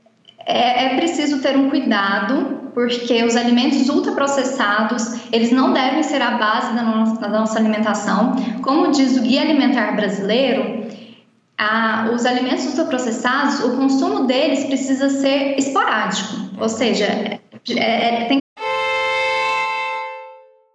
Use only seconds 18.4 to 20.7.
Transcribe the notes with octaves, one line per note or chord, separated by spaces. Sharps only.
A4 C5